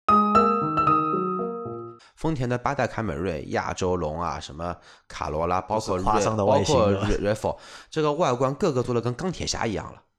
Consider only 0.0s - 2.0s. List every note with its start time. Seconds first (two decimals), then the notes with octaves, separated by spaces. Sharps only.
0.08 G#3 D#6
0.35 A#3 E6
0.61 D#3
0.77 E6
0.87 D#3 D#6
1.13 F#3
1.39 A#3
1.65 A#2